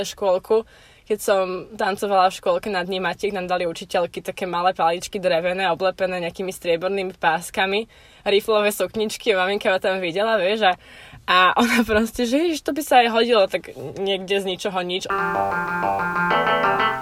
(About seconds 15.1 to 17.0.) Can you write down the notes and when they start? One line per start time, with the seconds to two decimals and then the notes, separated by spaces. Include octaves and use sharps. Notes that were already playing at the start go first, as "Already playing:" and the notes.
Already playing: G3
15.18 F3
15.35 G2
15.51 F3
15.68 F3
15.83 G2
15.99 F3
16.16 F3
16.30 E2 A3
16.47 E2 A3
16.63 C3 G3
16.79 C3 A3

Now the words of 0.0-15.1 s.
škôlku, keď som tancovala v škôlke na Dni Matiek, nám dali učiteľky také malé paličky drevené, oblepené nejakými striebornými páskami, riflové sukničky maminka ma tam videla, vieš, a, a ona proste, že ježiš, to by sa aj hodilo, tak niekde z ničoho nič,